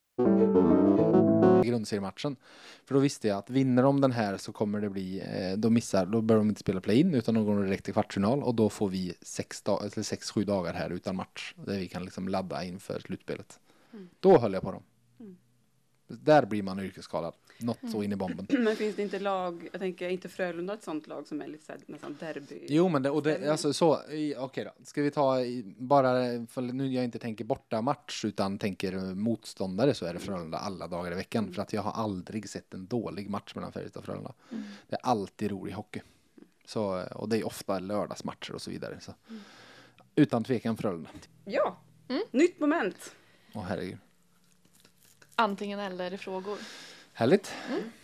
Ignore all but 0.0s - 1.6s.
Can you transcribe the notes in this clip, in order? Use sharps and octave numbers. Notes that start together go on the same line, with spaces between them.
B2
A2 G3
A4
F#2 A4
E2
F#2 D#4
G2 E4
A2 E3
A2 F#3
A2
F#3 C4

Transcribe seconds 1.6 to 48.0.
grundseriematchen. För då visste jag att vinner de den här så kommer det bli, eh, då missar, då bör de inte spela play-in utan de går direkt till kvartsfinal och då får vi sex, dag, eller sex sju dagar här utan match. Där vi kan liksom ladda inför slutspelet. Då höll jag på dem. Där blir man yrkesskadad. Något så in i bomben. Men finns det inte lag, jag tänker inte Frölunda ett sånt lag som är lite så här, nästan derby? Jo men det, och det, alltså så, okej då. Ska vi ta bara, för nu jag inte tänker borta match utan tänker motståndare så är det Frölunda alla dagar i veckan. För att jag har aldrig sett en dålig match mellan Färjestad och Frölunda. Det är alltid rolig hockey. Så, och det är ofta lördagsmatcher och så vidare. Så. Utan tvekan Frölunda. Ja, nytt moment. Åh herregud. Antingen eller frågor. Härligt.